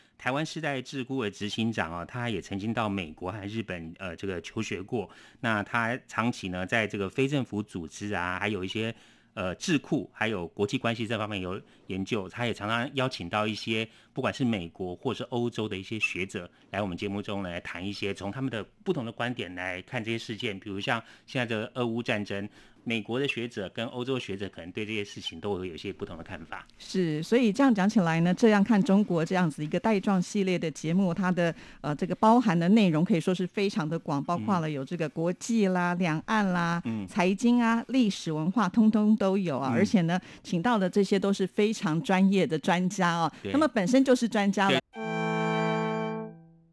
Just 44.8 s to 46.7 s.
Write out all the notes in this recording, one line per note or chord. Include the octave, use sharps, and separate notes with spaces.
E3 A3 G5